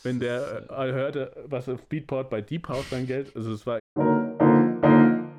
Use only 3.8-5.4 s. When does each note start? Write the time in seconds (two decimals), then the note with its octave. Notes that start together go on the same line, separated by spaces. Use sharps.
3.96 D3 F#3 A#3 D#4 A#4
4.40 D3 F3 A#3 D#4 A#4
4.83 D3 F3 A#3 D#4 A#4